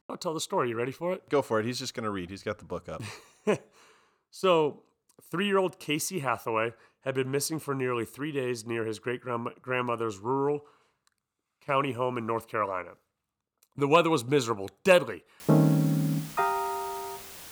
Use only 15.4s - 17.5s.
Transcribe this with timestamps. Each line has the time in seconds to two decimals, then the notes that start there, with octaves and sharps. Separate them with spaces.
15.49 D#3 G3 A3 C4 C#4
16.37 G4 F5 A#5 D#6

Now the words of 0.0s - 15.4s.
I'll tell the story. You ready for it? Go for it. He's just going to read. He's got the book up. so, three year old Casey Hathaway had been missing for nearly three days near his great grandmother's rural county home in North Carolina. The weather was miserable, deadly